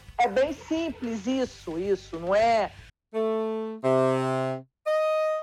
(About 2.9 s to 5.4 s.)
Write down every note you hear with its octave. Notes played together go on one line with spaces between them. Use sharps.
A3
C3
D#5